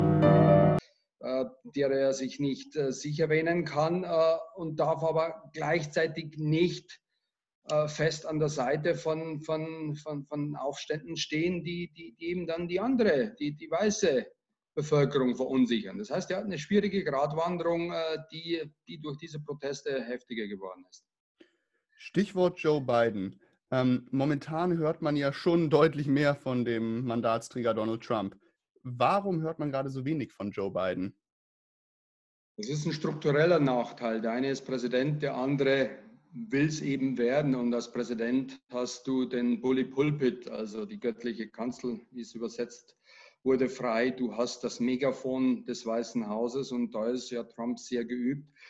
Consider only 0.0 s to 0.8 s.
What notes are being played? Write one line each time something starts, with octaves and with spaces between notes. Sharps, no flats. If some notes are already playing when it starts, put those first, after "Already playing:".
Already playing: G2 D#3 F#3
G2 D#3 F#3 D5
D#5
D5
F#3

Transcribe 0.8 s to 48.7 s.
äh, der er sich nicht äh, sicher wähnen kann äh, und darf aber gleichzeitig nicht äh, fest an der Seite von, von, von, von Aufständen stehen, die, die, die eben dann die andere, die, die weiße Bevölkerung verunsichern. Das heißt, er hat eine schwierige Gratwanderung, äh, die, die durch diese Proteste heftiger geworden ist. Stichwort Joe Biden. Ähm, momentan hört man ja schon deutlich mehr von dem Mandatsträger Donald Trump. Warum hört man gerade so wenig von Joe Biden? Es ist ein struktureller Nachteil. Der eine ist Präsident, der andere will es eben werden. Und als Präsident hast du den Bully Pulpit, also die göttliche Kanzel, wie es übersetzt wurde, frei. Du hast das Megafon des Weißen Hauses und da ist ja Trump sehr geübt.